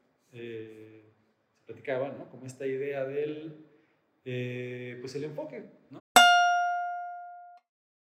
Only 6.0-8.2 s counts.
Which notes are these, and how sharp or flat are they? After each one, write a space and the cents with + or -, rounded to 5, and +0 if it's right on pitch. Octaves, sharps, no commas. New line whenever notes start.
F5 +20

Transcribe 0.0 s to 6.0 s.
eh, se platicaba, ¿no? Como esta idea del, eh, pues el enfoque, ¿no?